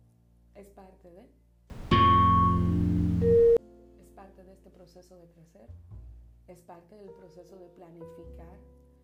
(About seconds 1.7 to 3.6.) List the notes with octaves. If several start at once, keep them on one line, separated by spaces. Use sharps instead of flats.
F2 A2 F3 C#6
D4
A#4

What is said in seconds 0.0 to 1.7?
es parte de,